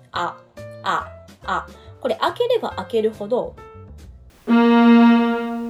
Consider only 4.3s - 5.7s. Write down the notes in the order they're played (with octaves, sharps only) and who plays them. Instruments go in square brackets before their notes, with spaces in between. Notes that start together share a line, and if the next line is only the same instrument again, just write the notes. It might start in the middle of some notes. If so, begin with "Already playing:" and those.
[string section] A#3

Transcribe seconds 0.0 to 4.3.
あ、あ、あ。これ開ければ開けるほど、